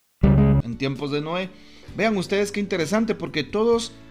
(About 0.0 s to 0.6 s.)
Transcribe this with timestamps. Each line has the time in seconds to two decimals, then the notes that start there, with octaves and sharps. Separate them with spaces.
0.23 C#2 C#3 G3
0.38 G#3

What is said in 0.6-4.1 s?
En tiempos de Noé, vean ustedes qué interesante porque todos